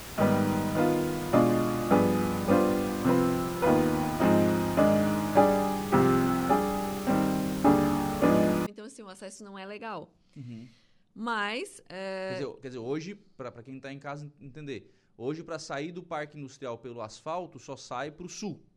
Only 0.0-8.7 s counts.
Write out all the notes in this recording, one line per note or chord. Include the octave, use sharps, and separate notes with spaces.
G#2 D#3 G3 B3
D#3 B3 F4
B2 G#3 D4 F4
G2 F3 B3 D4 G#4
G3 B3 D4 F4 C5
C3 F3 C4 F4 B4
D#2 D#3 B3 F4 B4
G#2 F3 G#3 C4 D#4
G#2 D#3 G#3 D4
G3 D4 G#4 D5
C2 C3 F3 C4 G4
G3 D4 G#4 D5
D#3 G3 C4
D#2 D3 G3 D4 G#4
G#2 F3 G#3 B3 D4